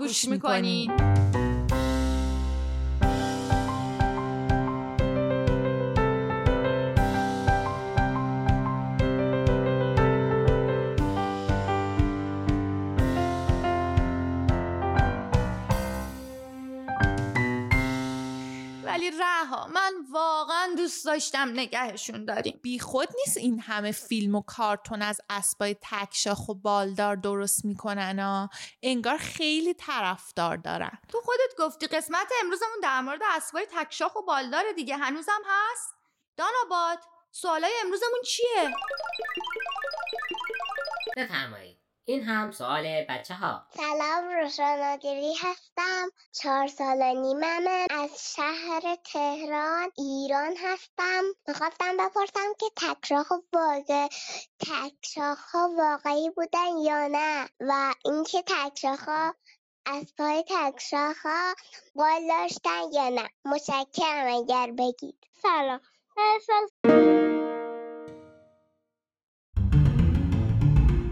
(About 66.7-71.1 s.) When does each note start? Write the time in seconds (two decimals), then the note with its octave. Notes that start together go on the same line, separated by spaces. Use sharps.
66.84 A#3 D#4
69.56 G2
69.72 D3
69.85 A#2
69.99 E2
70.15 F#2
70.32 A2
70.49 A1
70.61 D3
70.76 A#1
70.88 F4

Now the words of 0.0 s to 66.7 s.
گوش می‌کنین؟ داشتم نگهشون داریم. بی خود نیست این همه فیلم و کارتون از اسبای تکشاخ و بالدار درست می‌کنن ها انگار خیلی طرفدار دارن. تو خودت گفتی قسمت امروزمون در مورد اسبای تکشاخ و بالدار دیگه هنوزم هست؟ داناباد سوالای امروزمون چیه؟ بفرمایید. این هم سوال بچه ها سلام روشناگری هستم. چهار سال نیممه از شهر تهران ایران هستم. می‌خواستم بپرسم که تکشاخ واقع تکشاخ ها واقعی بودن یا نه؟ و اینکه تکشاخ ها از پای تکشاخ ها بال داشتن یا نه. مشکرم اگر بگید. سلام. اسم